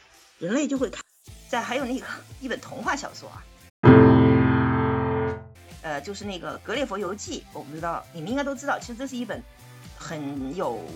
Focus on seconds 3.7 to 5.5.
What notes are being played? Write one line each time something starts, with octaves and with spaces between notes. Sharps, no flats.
F2 A2 C3